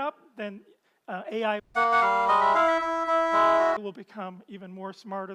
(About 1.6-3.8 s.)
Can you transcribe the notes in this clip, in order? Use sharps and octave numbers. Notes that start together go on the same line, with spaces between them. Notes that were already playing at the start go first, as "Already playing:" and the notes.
A#3 F#5
F#5
G3 F5
G#3 D#5
E5
E4 F5
E5
E4
E4
G#3
F#4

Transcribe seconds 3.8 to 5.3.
will become even more smarter